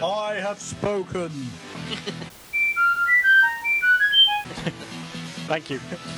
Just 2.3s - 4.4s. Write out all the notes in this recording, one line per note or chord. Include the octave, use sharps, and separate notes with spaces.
D7
F6
F6
B6
G6
A#5
D7
F#6
G#6
G7
G#5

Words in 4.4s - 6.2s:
Thank you.